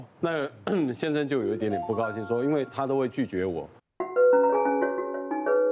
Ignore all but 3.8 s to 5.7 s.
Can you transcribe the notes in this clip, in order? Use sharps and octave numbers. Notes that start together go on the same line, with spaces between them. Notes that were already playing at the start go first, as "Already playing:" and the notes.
F#4 F#5
B4
C#4 A#5
A#5
G#4 C#5 G#5
C#4 G#5
F#4 C#5
F#4
C#5
D#4 G#5
G#4 B4 C#5